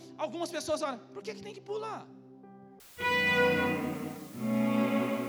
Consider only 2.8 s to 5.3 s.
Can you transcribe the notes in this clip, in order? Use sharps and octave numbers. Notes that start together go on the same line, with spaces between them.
F#2 D#3 G#3 B3 B4
B2 A3 C#4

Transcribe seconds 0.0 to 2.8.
Algumas pessoas olham, por que, que tem que pular?